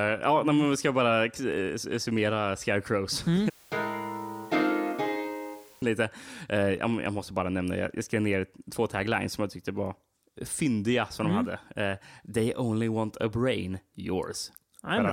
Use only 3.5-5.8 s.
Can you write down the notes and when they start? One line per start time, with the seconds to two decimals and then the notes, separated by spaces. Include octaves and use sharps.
3.72 A2 G#3 A#4
4.51 G#3 A#3 C4 D#4 F4 A4
4.99 D#4 G#4 C5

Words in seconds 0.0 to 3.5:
ja, men vi ska bara eh, summera Scarecrows Mm.